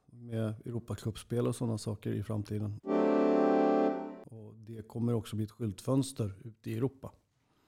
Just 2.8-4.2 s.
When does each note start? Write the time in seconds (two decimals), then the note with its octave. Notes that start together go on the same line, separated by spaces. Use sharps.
2.86 F#3 A3 C4 D4 G4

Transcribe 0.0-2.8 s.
med Europacupspel och sådana saker i framtiden.